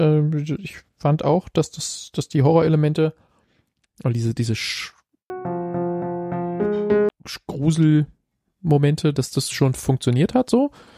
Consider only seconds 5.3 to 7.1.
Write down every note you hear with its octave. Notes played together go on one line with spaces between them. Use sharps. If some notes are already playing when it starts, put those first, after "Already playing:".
Already playing: F#4
F3
F3
F3
F3
G#3
G#3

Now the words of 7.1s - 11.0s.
Gruselmomente, dass das schon funktioniert hat so.